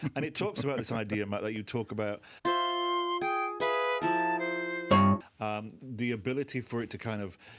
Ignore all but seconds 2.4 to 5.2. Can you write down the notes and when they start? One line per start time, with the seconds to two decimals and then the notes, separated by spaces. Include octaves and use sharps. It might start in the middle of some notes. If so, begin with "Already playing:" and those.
2.45 F4 C5 E5 C6
3.21 G#4 G5
3.60 G#4 B4 E5 F5
4.01 F3 E4 A#4 A5
4.39 C5
4.91 G2 C#5